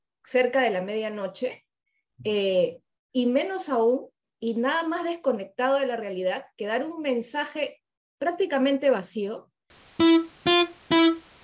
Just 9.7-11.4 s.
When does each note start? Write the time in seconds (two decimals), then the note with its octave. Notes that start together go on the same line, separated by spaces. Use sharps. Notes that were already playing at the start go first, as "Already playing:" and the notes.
10.00 E4
10.47 F4
10.92 E4